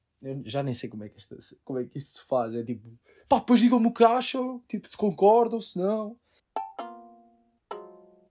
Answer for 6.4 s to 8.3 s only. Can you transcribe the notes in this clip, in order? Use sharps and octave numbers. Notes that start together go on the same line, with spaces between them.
G5 A5
A#3 B3 F4
F3 F#3 G#3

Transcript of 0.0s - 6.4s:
eu já nem sei como é que isto, como é que isto se faz. É tipo, pá, depois digam-me o que acham, tipo, se concordam, se não.